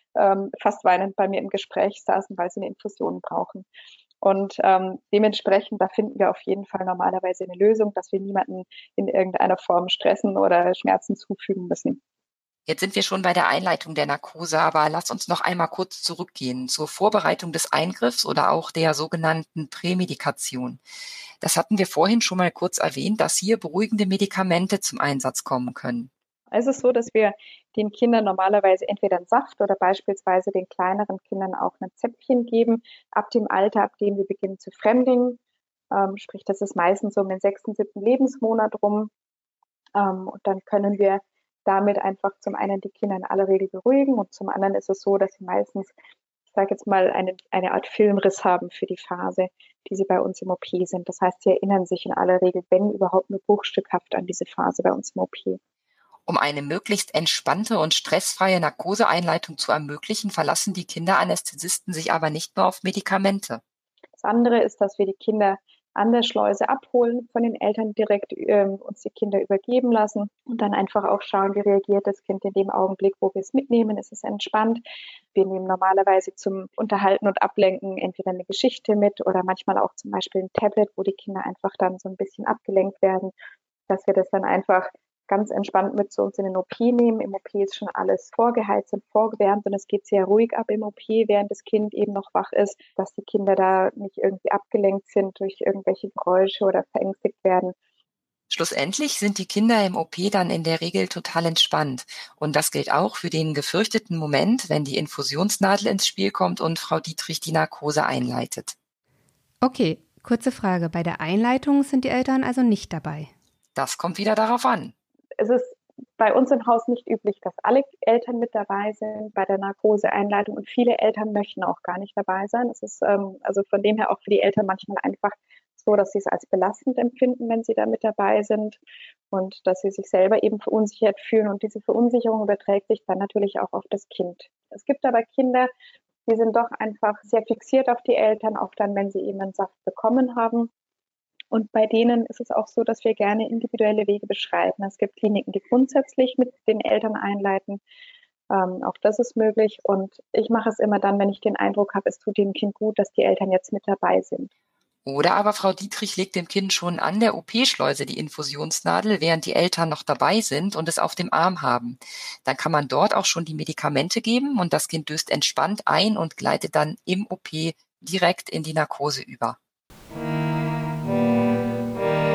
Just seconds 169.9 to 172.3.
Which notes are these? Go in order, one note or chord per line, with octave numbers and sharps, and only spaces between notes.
D#3 A#3 E4
A#2 G3 B3
D#3 G3 A#3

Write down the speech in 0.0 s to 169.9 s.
ähm, fast weinend bei mir im Gespräch saßen, weil sie eine Infusion brauchen. Und ähm, dementsprechend, da finden wir auf jeden Fall normalerweise eine Lösung, dass wir niemanden in irgendeiner Form stressen oder Schmerzen zufügen müssen. Jetzt sind wir schon bei der Einleitung der Narkose, aber lass uns noch einmal kurz zurückgehen zur Vorbereitung des Eingriffs oder auch der sogenannten Prämedikation. Das hatten wir vorhin schon mal kurz erwähnt, dass hier beruhigende Medikamente zum Einsatz kommen können. Es ist so, dass wir den Kindern normalerweise entweder einen Saft oder beispielsweise den kleineren Kindern auch ein Zäpfchen geben, ab dem Alter, ab dem sie beginnen zu fremdingen. Ähm, sprich, das ist meistens so um den sechsten, siebten Lebensmonat rum. Ähm, und dann können wir damit einfach zum einen die Kinder in aller Regel beruhigen und zum anderen ist es so, dass sie meistens, ich sage jetzt mal, eine, eine Art Filmriss haben für die Phase, die sie bei uns im OP sind. Das heißt, sie erinnern sich in aller Regel, wenn überhaupt nur bruchstückhaft an diese Phase bei uns im OP. Um eine möglichst entspannte und stressfreie Narkoseeinleitung zu ermöglichen, verlassen die Kinderanästhesisten sich aber nicht nur auf Medikamente. Das andere ist, dass wir die Kinder an der Schleuse abholen, von den Eltern direkt ähm, uns die Kinder übergeben lassen und dann einfach auch schauen, wie reagiert das Kind in dem Augenblick, wo wir es mitnehmen. Ist es entspannt? Wir nehmen normalerweise zum Unterhalten und Ablenken entweder eine Geschichte mit oder manchmal auch zum Beispiel ein Tablet, wo die Kinder einfach dann so ein bisschen abgelenkt werden, dass wir das dann einfach ganz entspannt mit zu uns in den OP nehmen. Im OP ist schon alles vorgeheizt und vorgewärmt und es geht sehr ruhig ab im OP, während das Kind eben noch wach ist, dass die Kinder da nicht irgendwie abgelenkt sind durch irgendwelche Geräusche oder verängstigt werden. Schlussendlich sind die Kinder im OP dann in der Regel total entspannt. Und das gilt auch für den gefürchteten Moment, wenn die Infusionsnadel ins Spiel kommt und Frau Dietrich die Narkose einleitet. Okay, kurze Frage. Bei der Einleitung sind die Eltern also nicht dabei. Das kommt wieder darauf an es ist bei uns im Haus nicht üblich, dass alle Eltern mit dabei sind bei der Narkoseeinleitung und viele Eltern möchten auch gar nicht dabei sein. Es ist ähm, also von dem her auch für die Eltern manchmal einfach so, dass sie es als belastend empfinden, wenn sie da mit dabei sind und dass sie sich selber eben verunsichert fühlen und diese Verunsicherung überträgt sich dann natürlich auch auf das Kind. Es gibt aber Kinder, die sind doch einfach sehr fixiert auf die Eltern, auch dann, wenn sie eben einen Saft bekommen haben und bei denen ist es auch so, dass wir gerne individuelle Wege beschreiten. Es gibt Kliniken, die grundsätzlich mit den Eltern einleiten. Ähm, auch das ist möglich. Und ich mache es immer dann, wenn ich den Eindruck habe, es tut dem Kind gut, dass die Eltern jetzt mit dabei sind. Oder aber Frau Dietrich legt dem Kind schon an der OP-Schleuse die Infusionsnadel, während die Eltern noch dabei sind und es auf dem Arm haben. Dann kann man dort auch schon die Medikamente geben und das Kind döst entspannt ein und gleitet dann im OP direkt in die Narkose über.